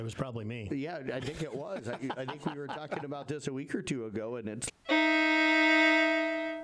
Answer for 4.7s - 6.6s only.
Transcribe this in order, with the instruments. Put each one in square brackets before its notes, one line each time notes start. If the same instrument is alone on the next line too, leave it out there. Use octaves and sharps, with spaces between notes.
[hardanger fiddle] D#4 E5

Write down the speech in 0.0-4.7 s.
It was probably me. Yeah, I think it was. I, I think we were talking about this a week or two ago, and it's